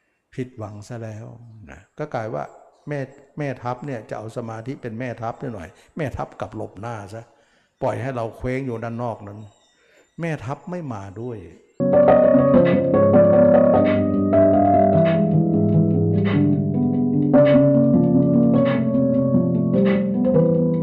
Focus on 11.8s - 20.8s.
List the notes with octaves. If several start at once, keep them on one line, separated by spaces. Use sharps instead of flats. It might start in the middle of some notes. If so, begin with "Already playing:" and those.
Already playing: C#3 F#3 B3 C#5
B3 D5
D#5
B3
C#5
C#3 C#5
F3 C5
F3 C5
G#2 C#5
F3 D5
B3 D5
B3 D#5
G2 D#5
G2
G2
G2 E5
G2 F5
F5
G3 E5
E3 E5
G#3
E3
G#2
E3
G#2
G3
D3
D3
B3
B3
D3
C#3 D5
C#3
A#3
F3
C#3
A#3
C3 C#5
A3
C3
C3
F3
A3
G3 C5
G3
B3
C5
E3 B4
B3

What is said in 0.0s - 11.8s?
ผิดหวังซะแล้วนะก็กลายว่าแม่แม่ทัพเนี่ยจะเอาสมาธิเป็นแม่ทัพหน่อย แม่ทัพกับหลบหน้าซะปล่อยให้เราเคว้งอยู่ด้านนอกนั้นแม่ทัพไม่มาด้วย